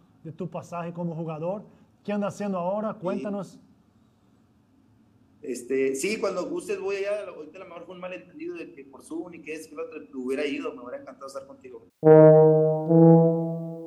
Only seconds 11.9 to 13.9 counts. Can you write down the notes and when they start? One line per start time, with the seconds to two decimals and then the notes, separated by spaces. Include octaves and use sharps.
12.05 D#3
12.88 E3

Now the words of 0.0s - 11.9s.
de tu pasaje como jugador. ¿Qué anda haciendo ahora? Cuéntanos. Este, sí, cuando gustes voy allá. Ahorita a lo mejor fue un malentendido de que por Zoom y que es que otro, hubiera ido, me hubiera encantado estar contigo.